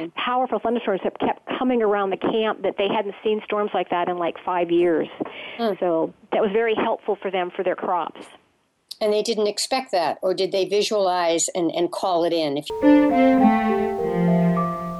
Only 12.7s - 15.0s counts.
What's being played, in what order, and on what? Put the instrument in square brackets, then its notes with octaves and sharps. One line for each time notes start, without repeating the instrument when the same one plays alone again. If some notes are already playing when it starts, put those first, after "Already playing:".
Already playing: [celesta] A4 A#5
[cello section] D4 [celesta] C5
[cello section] C4 [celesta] F5
[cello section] A3 [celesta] G5
[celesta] G4
[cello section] F3 [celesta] A#4
[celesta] E5
D6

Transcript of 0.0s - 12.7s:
these powerful thunderstorms that kept coming around the camp that they hadn't seen storms like that in like 5 years. Mm. So that was very helpful for them for their crops. And they didn't expect that, or did they visualize and, and call it in, if